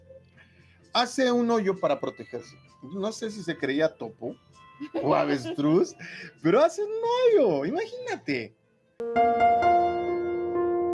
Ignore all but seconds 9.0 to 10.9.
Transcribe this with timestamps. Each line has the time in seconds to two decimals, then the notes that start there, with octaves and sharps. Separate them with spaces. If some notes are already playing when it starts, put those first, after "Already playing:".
Already playing: A#3
9.16 A#3 F5
9.40 F5
9.62 F4 F5
10.08 F4
10.55 F4